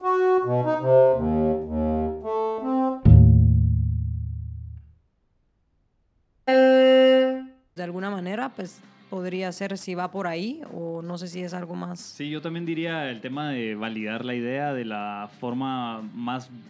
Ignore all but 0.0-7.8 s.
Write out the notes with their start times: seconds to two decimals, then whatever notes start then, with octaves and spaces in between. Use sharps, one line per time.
0.02 F#4
0.45 B2
0.65 D#4
0.80 C3
1.13 D#2
1.64 D#2
2.23 A3
2.62 C4
3.05 D#2 A2
6.48 C4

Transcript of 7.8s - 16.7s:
De alguna manera, pues podría ser si va por ahí o no sé si es algo más. Sí, yo también diría el tema de validar la idea de la forma más